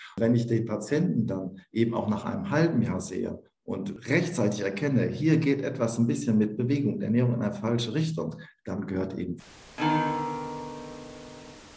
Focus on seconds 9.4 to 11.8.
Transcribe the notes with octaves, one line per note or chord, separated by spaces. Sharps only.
B2 D3 D#3